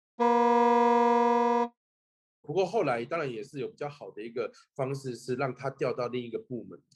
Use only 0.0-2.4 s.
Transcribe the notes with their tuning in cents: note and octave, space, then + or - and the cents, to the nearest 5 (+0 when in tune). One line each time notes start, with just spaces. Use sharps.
A#3 +30 B4 +0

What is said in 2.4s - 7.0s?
不过后来当然也是有比较好的一个方式，是让他调到另一个部门。